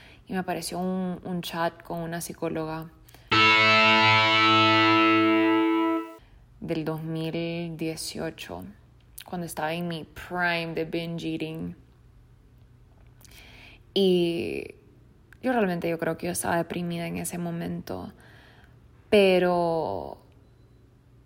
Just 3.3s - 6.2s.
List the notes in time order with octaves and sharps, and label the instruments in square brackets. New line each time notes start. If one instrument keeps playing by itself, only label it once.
[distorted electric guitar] E4 A4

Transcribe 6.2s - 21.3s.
del 2018, cuando estaba en mi prime de binge eating. Y yo realmente yo creo que yo estaba deprimida en ese momento, pero